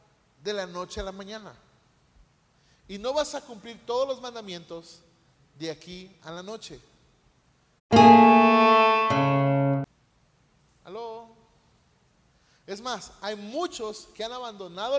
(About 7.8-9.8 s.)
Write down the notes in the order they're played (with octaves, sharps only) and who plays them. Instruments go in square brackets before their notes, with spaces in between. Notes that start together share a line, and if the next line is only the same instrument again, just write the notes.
[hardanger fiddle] A3 [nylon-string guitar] A#3 G#4
[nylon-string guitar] C#3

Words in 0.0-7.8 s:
de la noche a la mañana. Y no vas a cumplir todos los mandamientos de aquí a la noche.